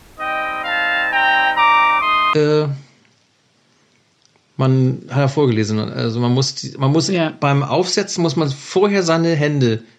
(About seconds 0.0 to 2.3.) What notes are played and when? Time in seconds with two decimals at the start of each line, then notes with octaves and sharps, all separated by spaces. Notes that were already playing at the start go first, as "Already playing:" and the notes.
0.18 G3 C4 D#4 D#5 G5
0.64 F5 A5
1.09 G5 A#5
1.55 A#5 D6
2.00 A3 D#4 C6 D#6